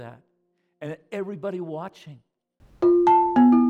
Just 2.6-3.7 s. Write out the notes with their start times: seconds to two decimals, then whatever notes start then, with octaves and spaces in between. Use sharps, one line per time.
2.82 F4
3.07 A5
3.36 B3
3.52 E4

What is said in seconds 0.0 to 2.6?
that. And everybody watching